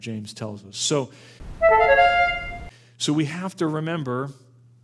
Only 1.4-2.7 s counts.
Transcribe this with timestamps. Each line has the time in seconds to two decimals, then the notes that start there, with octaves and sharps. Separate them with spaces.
1.61 E5
1.70 A4
1.79 F5
1.87 C#5
1.96 F5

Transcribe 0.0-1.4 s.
James tells us. So,